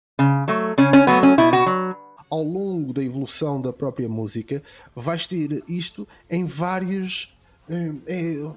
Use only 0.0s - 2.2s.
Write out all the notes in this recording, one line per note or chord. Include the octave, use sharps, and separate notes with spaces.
C#3
F#3 A3
C#3 C#4
C#4
F#3 A3 B3
C#4
B2 E4
F#4
F#3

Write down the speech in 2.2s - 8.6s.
ao longo da evolução da própria música, vais ter isto em vários. Em,